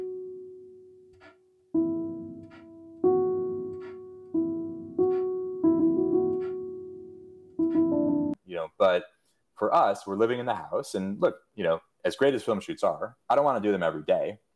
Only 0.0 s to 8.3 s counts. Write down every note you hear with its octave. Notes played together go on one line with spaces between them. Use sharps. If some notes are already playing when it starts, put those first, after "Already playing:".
Already playing: F#4
E4
F#4
E4
F#4
E4
E4
F#4
F#4
E4
E4
D4
D4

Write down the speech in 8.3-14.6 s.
You know, but for us, we're living in the house, and look, you know, as great as film shoots are, I don't want to do them every day